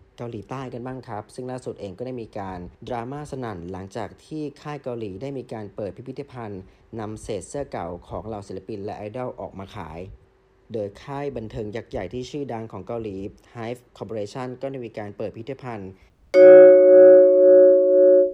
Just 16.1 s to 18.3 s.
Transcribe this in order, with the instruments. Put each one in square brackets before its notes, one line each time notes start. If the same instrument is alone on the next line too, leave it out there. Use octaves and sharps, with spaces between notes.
[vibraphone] D#4 F#4 C#5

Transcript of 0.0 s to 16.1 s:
เกาหลีใต้กันบ้างครับ ซึ่งล่าสุดเองก็ได้มีการดราม่าสนั่นหลังจากที่ค่ายเกาหลีได้มีการเปิดพิพิธภัณฑ์นำเศษเสื้อเก่าของเหล่าศิลปินและไอดอลออกมาขายโดยค่ายบันเทิงยักษ์ใหญ่ที่ชื่อดังของเกาหลี Hive Corporation ก็ได้มีการเปิดพิพิธภัณฑ์